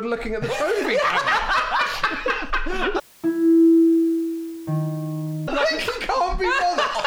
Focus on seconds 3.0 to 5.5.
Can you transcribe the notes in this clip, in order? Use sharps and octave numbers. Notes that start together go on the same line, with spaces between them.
E4
D#3